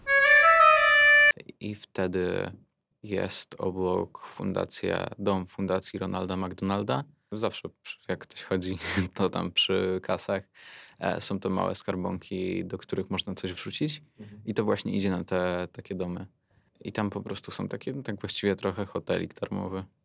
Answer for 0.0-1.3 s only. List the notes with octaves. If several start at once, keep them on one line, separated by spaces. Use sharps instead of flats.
C#5
C#5
D5
E5
D#5
D5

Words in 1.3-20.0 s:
i wtedy jest obok fundacja, dom Fundacji Ronalda McDonalda. Zawsze jak ktoś chodzi, to tam przy kasach e, są to małe skarbonki, do których można coś wrzucić i to właśnie idzie na te takie domy. I tam po prostu są takie, no tak właściwie trochę hotelik darmowy.